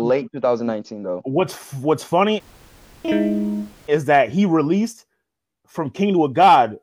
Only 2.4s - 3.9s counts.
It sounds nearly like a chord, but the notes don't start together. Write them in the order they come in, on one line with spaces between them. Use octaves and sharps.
E4 D#4 G#3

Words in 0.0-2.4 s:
late 2019 though. What's What's funny